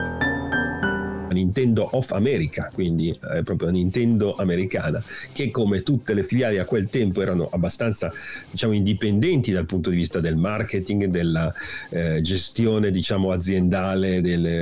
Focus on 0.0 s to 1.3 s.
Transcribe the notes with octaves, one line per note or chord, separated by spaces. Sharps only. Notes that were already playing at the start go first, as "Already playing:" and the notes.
Already playing: E1 G6
C#3 A6
E2 G6
G3 F#6